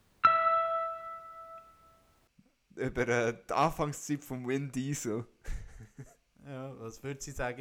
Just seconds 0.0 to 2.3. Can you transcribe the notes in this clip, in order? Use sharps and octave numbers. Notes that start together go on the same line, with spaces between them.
E5 E6